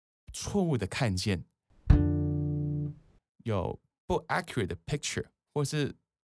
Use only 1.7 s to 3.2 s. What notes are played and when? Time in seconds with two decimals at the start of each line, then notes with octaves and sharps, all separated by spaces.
1.90 F2 D3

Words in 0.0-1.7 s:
错误的看见，